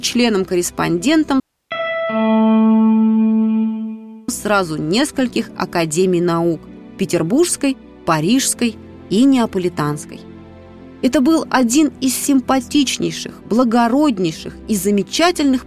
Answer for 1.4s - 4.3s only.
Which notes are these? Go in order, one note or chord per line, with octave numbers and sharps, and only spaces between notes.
E5
A3